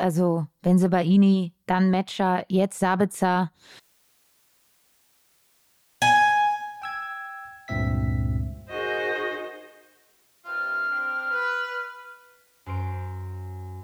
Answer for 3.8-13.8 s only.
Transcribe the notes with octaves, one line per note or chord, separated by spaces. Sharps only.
G#5
G5 E6 G#6
C#2 G2 A#2 C4 E5 B6
D#4 F#4 G#4 A#4 C5 D#5
G2 C3 F4 F6
C4 D4
B4
F#2 C5 D7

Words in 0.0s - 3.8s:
Also Benzebaini, dann Matcher, jetzt Sabitzer.